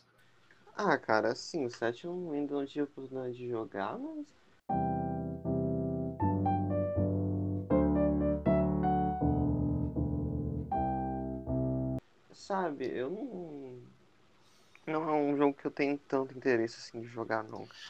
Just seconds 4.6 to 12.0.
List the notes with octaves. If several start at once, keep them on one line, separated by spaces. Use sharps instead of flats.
E2 C3 G3 G5
E2 C3 G3
G1 G2 F#3 A5
G5
D5
G1 G2 F#3
D2 D3 F#3 C5
D5
D5
D2 D3 F#3 E5
F#5
E1 D2 D3
E1 D2 D3
C2 C3 G3 G5
C2 C3 G3